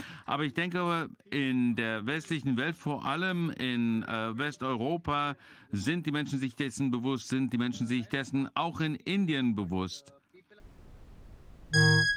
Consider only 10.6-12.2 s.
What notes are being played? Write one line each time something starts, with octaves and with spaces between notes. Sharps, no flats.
A2 D#3 G#6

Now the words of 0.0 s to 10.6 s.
Aber ich denke, in der westlichen Welt, vor allem in äh, Westeuropa, sind die Menschen sich dessen bewusst, sind die Menschen sich dessen auch in Indien bewusst.